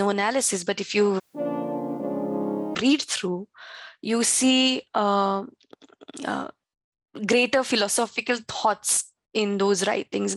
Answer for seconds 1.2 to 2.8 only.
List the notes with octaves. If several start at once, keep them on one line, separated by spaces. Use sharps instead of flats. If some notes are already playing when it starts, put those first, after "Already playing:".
D3 F3 A#3 C#4 D4
C#4
C#3 F3 G#3 C#4 D4
C#4 D#4